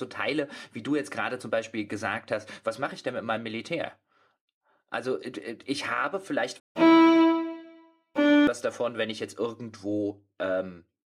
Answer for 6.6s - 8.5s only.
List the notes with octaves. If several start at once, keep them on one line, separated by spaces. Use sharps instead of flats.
E4
D4